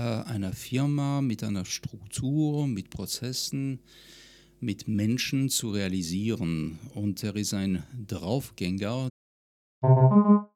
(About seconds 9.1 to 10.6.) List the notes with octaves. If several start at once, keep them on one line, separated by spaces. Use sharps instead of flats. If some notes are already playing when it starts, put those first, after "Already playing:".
C3
C3
G#3
G#3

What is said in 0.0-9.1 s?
einer Firma, mit einer Struktur, mit Prozessen, mit Menschen zu realisieren. Und er ist ein Draufgänger,